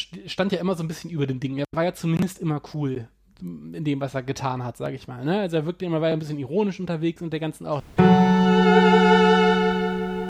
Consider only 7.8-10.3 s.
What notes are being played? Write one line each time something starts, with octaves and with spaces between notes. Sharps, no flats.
F#3 A4 F#5